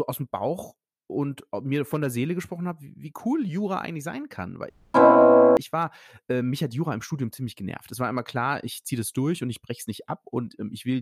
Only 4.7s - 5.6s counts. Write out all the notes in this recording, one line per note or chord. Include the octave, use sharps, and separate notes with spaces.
B2 C4 C#4 E4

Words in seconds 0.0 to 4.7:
aus dem Bauch und mir von der Seele gesprochen habe, wie cool Jura eigentlich sein kann. Weil